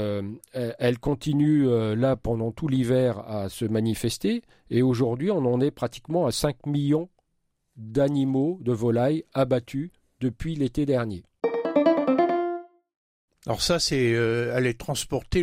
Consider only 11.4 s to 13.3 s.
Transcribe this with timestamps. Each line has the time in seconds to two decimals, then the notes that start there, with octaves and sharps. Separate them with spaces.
11.44 A#4
11.54 A#4
11.65 E4
11.76 D4
11.86 E4
11.97 D4
12.07 C4
12.18 F4
12.29 F4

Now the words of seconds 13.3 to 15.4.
Alors ça, c'est euh, elle est transportée.